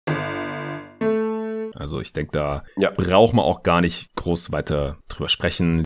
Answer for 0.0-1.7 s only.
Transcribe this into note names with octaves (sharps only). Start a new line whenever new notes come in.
G1
A3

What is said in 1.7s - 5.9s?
Also ich denke, da ja. braucht man auch gar nicht groß weiter drüber sprechen.